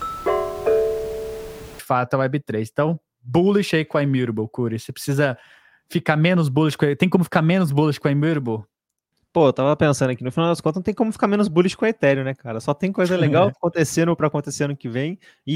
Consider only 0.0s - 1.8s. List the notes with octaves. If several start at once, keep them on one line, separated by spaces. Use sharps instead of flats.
E6
F#4 G#4 D5 E5 F#5 C6
A4 D5 E5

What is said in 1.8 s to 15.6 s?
fato a Web3. Então, bullish aí com a Immutable, Curi. Você precisa ficar menos bullish com a... Tem como ficar menos bullish com a Immutable? Pô, eu tava pensando aqui, no final das contas não tem como ficar menos bullish com a Ethereum, né, cara? Só tem coisa legal acontecendo para acontecer ano que vem. E